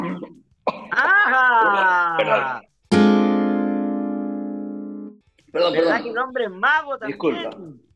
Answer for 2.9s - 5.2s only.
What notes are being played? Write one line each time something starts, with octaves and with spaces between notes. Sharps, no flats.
G#3 C4 D4 F4 A4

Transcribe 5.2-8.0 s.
Perdón, ¿Verdad perdón. que mago también? Disculpa.